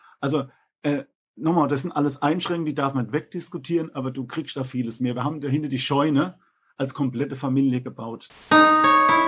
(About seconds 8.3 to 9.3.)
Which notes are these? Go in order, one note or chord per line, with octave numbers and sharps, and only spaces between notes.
D#4
C#5
E4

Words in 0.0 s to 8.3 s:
Also äh, nochmal, das sind alles Einschränkungen, die darf man wegdiskutieren, aber du kriegst da vieles mehr. Wir haben dahinter die Scheune als komplette Familie gebaut.